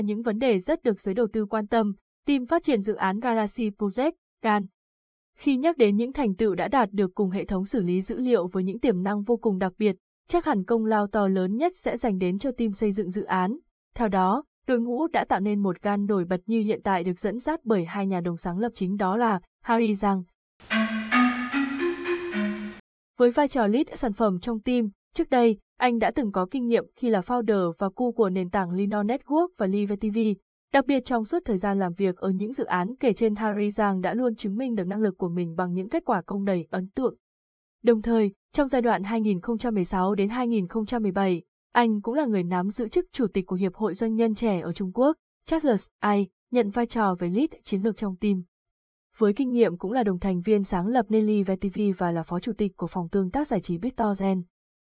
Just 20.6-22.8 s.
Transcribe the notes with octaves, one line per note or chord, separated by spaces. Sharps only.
A3
B3
C#4
F4
F4
G#3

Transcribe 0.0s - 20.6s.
những vấn đề rất được giới đầu tư quan tâm, team phát triển dự án Galaxy Project, GAN. Khi nhắc đến những thành tựu đã đạt được cùng hệ thống xử lý dữ liệu với những tiềm năng vô cùng đặc biệt, chắc hẳn công lao to lớn nhất sẽ dành đến cho team xây dựng dự án. Theo đó, đội ngũ đã tạo nên một GAN nổi bật như hiện tại được dẫn dắt bởi hai nhà đồng sáng lập chính đó là Harry Zhang.